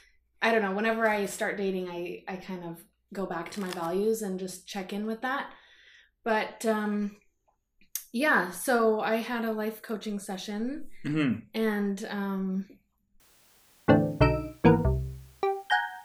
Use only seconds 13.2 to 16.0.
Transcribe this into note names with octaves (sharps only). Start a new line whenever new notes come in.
E2 A2 D3 C4 D4
B1 D3 D#4 E6 D7
G#1 E3 A#3 B3 A#4
C2
G4
F#5 G#5 A#5 G6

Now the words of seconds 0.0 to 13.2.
I don't know, whenever I start dating, I I kind of go back to my values and just check in with that. But um yeah, so I had a life coaching session Mhm. and um,